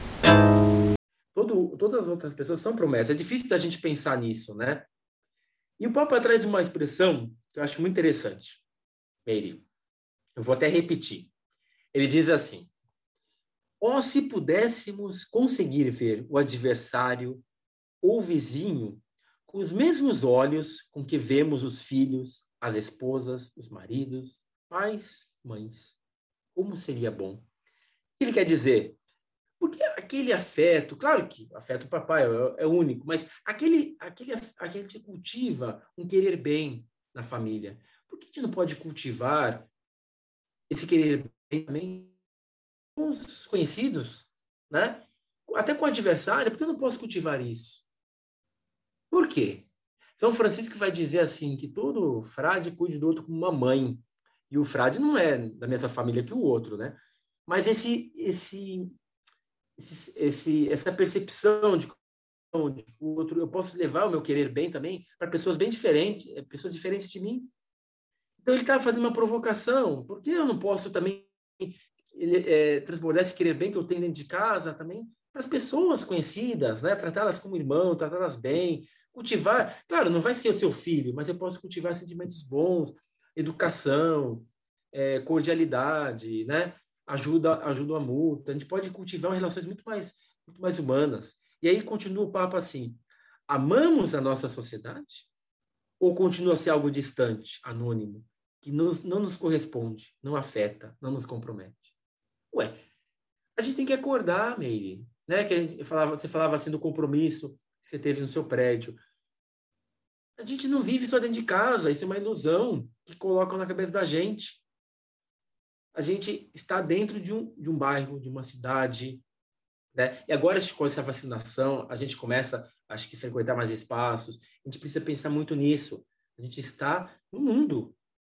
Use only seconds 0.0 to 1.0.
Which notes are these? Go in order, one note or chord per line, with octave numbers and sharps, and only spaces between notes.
G#2 E4 D#5 A5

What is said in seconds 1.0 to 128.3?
Todo, todas as outras pessoas são promessas. É difícil da gente pensar nisso, né? E o Papa traz uma expressão que eu acho muito interessante. Meire, eu vou até repetir. Ele diz assim: oh, se pudéssemos conseguir ver o adversário ou vizinho com os mesmos olhos com que vemos os filhos, as esposas, os maridos, pais, mães, como seria bom. Ele quer dizer, porque aquele afeto, claro que afeto papai é, é único, mas aquele, aquele, aquele que cultiva um querer bem na família. Por que a gente não pode cultivar esse querer bem também com os conhecidos, né? Até com o adversário, por que eu não posso cultivar isso? Por quê? São Francisco vai dizer assim que todo frade cuide do outro como uma mãe. E o frade não é da mesma família que o outro, né? Mas esse esse, esse, essa percepção de o outro, eu posso levar o meu querer bem também para pessoas bem diferentes, eh, pessoas diferentes de mim. Então ele estava fazendo uma provocação. Por que eu não posso também ele, é, transbordar esse querer bem que eu tenho dentro de casa também para as pessoas conhecidas, né? Tratá-las como irmão, tratá-las bem, cultivar. Claro, não vai ser o seu filho, mas eu posso cultivar sentimentos bons, educação, é, cordialidade, né? ajuda, ajuda a multa, a gente pode cultivar relações muito mais, muito mais humanas. E aí continua o papo assim: amamos a nossa sociedade? Ou continua a ser algo distante, anônimo? Que nos, não nos corresponde, não afeta, não nos compromete. Ué, a gente tem que acordar, Meire, né? Que falava, você falava assim do compromisso que você teve no seu prédio. A gente não vive só dentro de casa, isso é uma ilusão que colocam na cabeça da gente. A gente está dentro de um, de um bairro, de uma cidade, né? E agora, com essa vacinação, a gente começa, acho que, frequentar mais espaços. A gente precisa pensar muito nisso. A gente está no mundo,